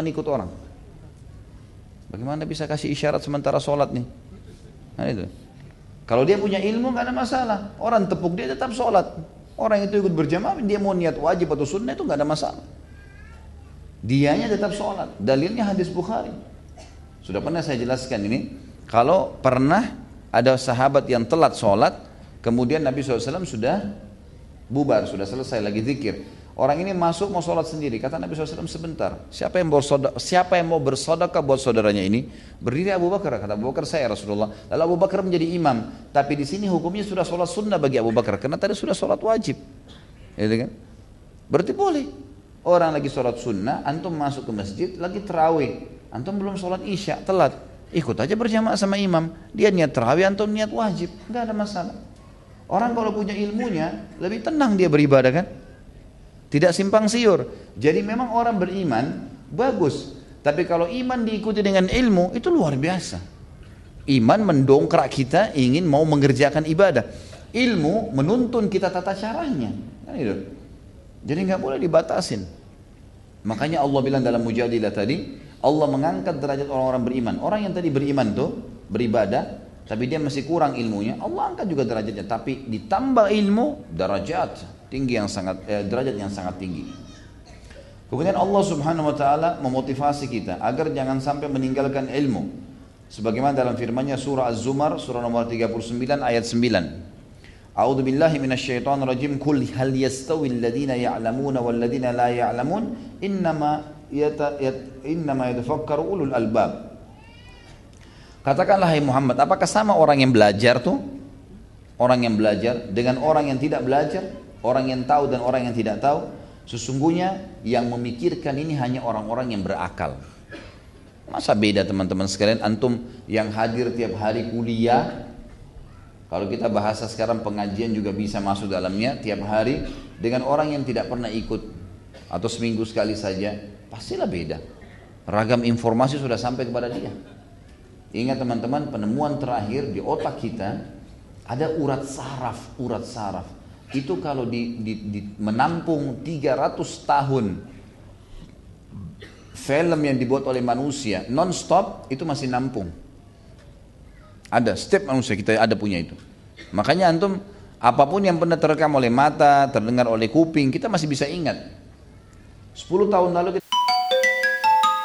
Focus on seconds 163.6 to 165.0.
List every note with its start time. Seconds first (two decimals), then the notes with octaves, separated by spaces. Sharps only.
163.72 B5
163.88 F#5
164.11 C5
164.23 B6
164.43 G#6
164.64 A5
164.83 D#6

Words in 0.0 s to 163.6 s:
ikut orang. Bagaimana bisa kasih isyarat sementara sholat nih? Nah itu. Kalau dia punya ilmu nggak ada masalah. Orang tepuk dia tetap sholat. Orang itu ikut berjamaah dia mau niat wajib atau sunnah itu nggak ada masalah. Dianya tetap sholat. Dalilnya hadis Bukhari. Sudah pernah saya jelaskan ini. Kalau pernah ada sahabat yang telat sholat, kemudian Nabi SAW sudah bubar, sudah selesai lagi zikir. Orang ini masuk mau sholat sendiri. Kata Nabi SAW sebentar. Siapa yang, bersodok, siapa yang mau bersodokah buat saudaranya ini? Berdiri Abu Bakar. Kata Abu Bakar saya Rasulullah. Lalu Abu Bakar menjadi imam. Tapi di sini hukumnya sudah sholat sunnah bagi Abu Bakar. Karena tadi sudah sholat wajib. Gitu kan? Berarti boleh. Orang lagi sholat sunnah, antum masuk ke masjid, lagi terawih. Antum belum sholat isya, telat. Ikut aja berjamaah sama imam. Dia niat terawih, antum niat wajib. Enggak ada masalah. Orang kalau punya ilmunya, lebih tenang dia beribadah kan? Tidak simpang siur. Jadi memang orang beriman bagus. Tapi kalau iman diikuti dengan ilmu itu luar biasa. Iman mendongkrak kita ingin mau mengerjakan ibadah. Ilmu menuntun kita tata caranya. Kan itu. Jadi nggak boleh dibatasin. Makanya Allah bilang dalam mujadilah tadi, Allah mengangkat derajat orang-orang beriman. Orang yang tadi beriman tuh beribadah, tapi dia masih kurang ilmunya, Allah angkat juga derajatnya. Tapi ditambah ilmu, derajat tinggi yang sangat eh, derajat yang sangat tinggi. Kemudian Allah Subhanahu wa taala memotivasi kita agar jangan sampai meninggalkan ilmu. Sebagaimana dalam firman-Nya surah Az-Zumar surah nomor 39 ayat 9. A'udzu billahi minasyaitonir rajim. Qul hal yastawi alladziina ya'lamuna wal ladziina la ya'lamun? Innama yata, yat, innama yatafakkaru ulul albab. Katakanlah hai Muhammad, apakah sama orang yang belajar tuh? Orang yang belajar dengan orang yang tidak belajar, orang yang tahu dan orang yang tidak tahu? Sesungguhnya yang memikirkan ini hanya orang-orang yang berakal. Masa beda teman-teman sekalian, antum yang hadir tiap hari kuliah, kalau kita bahasa sekarang pengajian juga bisa masuk dalamnya tiap hari dengan orang yang tidak pernah ikut atau seminggu sekali saja, pastilah beda. Ragam informasi sudah sampai kepada dia. Ingat teman-teman, penemuan terakhir di otak kita ada urat saraf, urat saraf. Itu kalau di, di, di menampung 300 tahun film yang dibuat oleh manusia non-stop itu masih nampung. Ada, setiap manusia kita ada punya itu. Makanya antum apa pun yang pernah terekam oleh mata, terdengar oleh kuping, kita masih bisa ingat. 10 tahun lalu